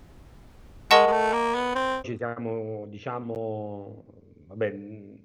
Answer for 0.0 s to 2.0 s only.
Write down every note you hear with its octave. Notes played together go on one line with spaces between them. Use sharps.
G#3 A#4 D#5 F#5 A5 C#6
G#3
A3
A#3
B3
C4